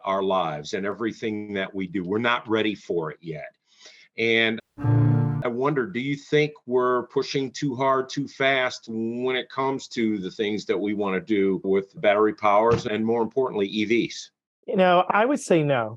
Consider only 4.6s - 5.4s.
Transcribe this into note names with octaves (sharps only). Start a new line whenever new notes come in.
A#2 D3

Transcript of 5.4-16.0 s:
I wonder, do you think we're pushing too hard, too fast when it comes to the things that we want to do with battery powers and more importantly, EVs? You know, I would say no.